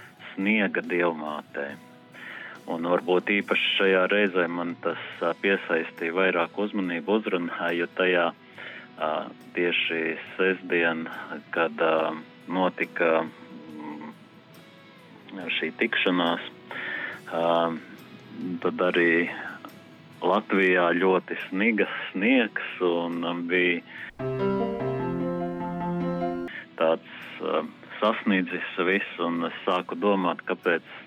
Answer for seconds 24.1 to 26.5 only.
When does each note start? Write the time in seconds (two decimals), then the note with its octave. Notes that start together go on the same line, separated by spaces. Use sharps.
24.19 C3
24.39 G3
24.59 A#3
24.80 C3
24.99 F3
25.20 C4
25.40 F4
25.60 F3
25.80 F3
26.00 C4
26.21 F4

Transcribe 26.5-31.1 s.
tāds sasniedzis viss, un es sāku domāt, kāpēc